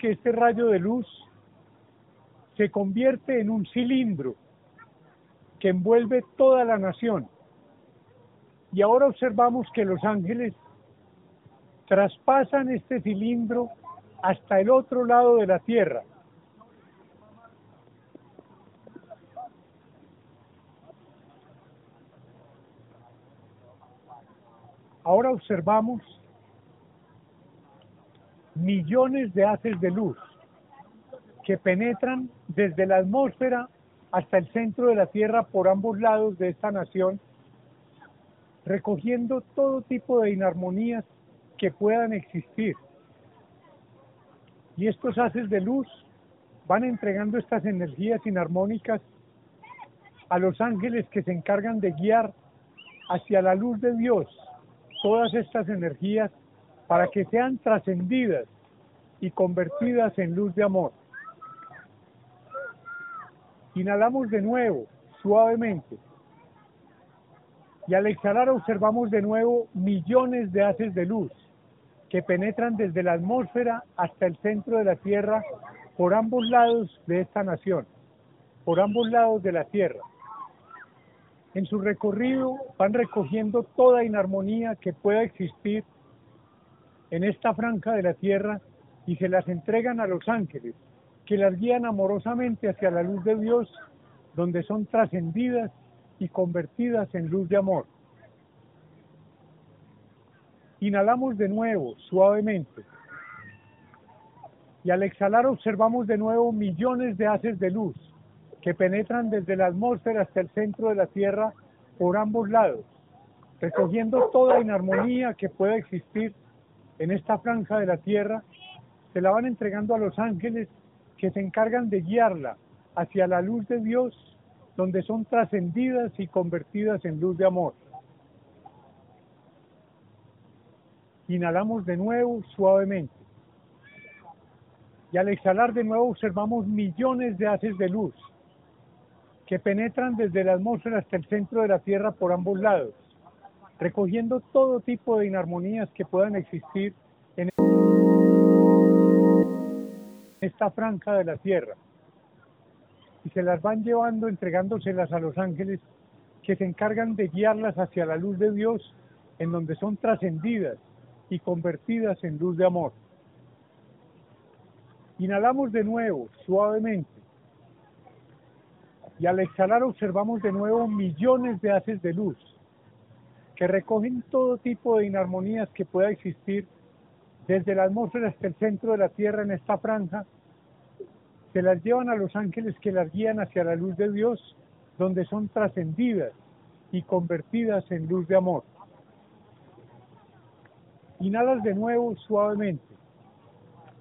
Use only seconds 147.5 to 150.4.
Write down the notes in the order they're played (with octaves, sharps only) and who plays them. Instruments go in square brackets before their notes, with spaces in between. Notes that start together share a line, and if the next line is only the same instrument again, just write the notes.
[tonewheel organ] F#3 G#3 C4 D#4 A#4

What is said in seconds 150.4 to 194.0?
esta franja de la Tierra. Y se las van llevando, entregándoselas a los ángeles que se encargan de guiarlas hacia la luz de Dios, en donde son trascendidas y convertidas en luz de amor. Inhalamos de nuevo, suavemente. Y al exhalar observamos de nuevo millones de haces de luz que recogen todo tipo de inarmonías que pueda existir desde la atmósfera hasta el centro de la Tierra en esta franja. Se las llevan a los ángeles que las guían hacia la luz de Dios donde son trascendidas y convertidas en luz de amor. Inhalas de nuevo suavemente.